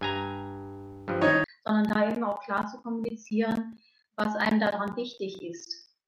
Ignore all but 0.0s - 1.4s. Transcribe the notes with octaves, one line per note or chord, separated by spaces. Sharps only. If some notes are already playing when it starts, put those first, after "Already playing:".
G2 G#5 A#5
G2 F3
D#3 D#4 C#5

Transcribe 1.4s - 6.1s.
sondern da eben auch klar zu kommunizieren, was einem daran wichtig ist.